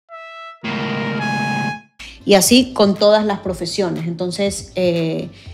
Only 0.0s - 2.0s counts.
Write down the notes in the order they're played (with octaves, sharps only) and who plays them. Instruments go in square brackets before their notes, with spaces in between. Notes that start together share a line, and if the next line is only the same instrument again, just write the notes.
[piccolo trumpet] E5
[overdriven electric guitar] C#2 A2 [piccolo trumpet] A#4
[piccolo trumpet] G#5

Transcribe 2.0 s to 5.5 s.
y así con todas las profesiones. Entonces, eh,